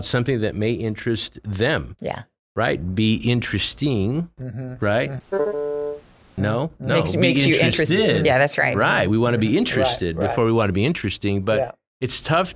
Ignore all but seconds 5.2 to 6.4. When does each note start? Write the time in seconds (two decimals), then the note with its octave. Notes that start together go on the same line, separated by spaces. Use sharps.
5.32 G3
5.39 D3
5.45 G#3
5.52 D3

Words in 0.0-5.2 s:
something that may interest them, Yeah. right? Be interesting, Mhm. right? Mhm.